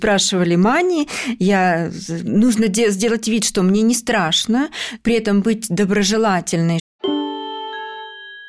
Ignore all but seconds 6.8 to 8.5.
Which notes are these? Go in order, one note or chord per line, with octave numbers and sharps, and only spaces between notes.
D4 G4 A4 F#5 G7
G#6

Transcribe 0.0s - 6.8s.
спрашивали мани, я нужно сделать вид, что мне не страшно, при этом быть доброжелательной,